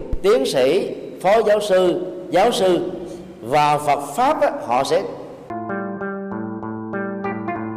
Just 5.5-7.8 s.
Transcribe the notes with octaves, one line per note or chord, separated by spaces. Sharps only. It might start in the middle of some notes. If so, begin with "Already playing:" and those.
Already playing: A2 F4
G3
G3
A2
A2
G3
A2 G4
F4
A2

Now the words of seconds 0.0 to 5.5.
tiến sĩ phó giáo sư giáo sư vào Phật pháp á, họ sẽ